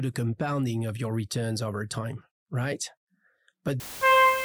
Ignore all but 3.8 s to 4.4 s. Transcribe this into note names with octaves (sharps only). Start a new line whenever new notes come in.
C5